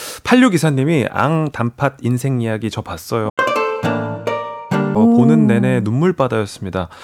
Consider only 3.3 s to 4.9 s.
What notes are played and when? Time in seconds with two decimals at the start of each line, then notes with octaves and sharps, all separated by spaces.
3.39 C5
3.47 D5
3.56 A4 C5
3.83 A2 E3 A#3 D4
4.27 A#4 D5
4.71 D3 G3 A#3 D4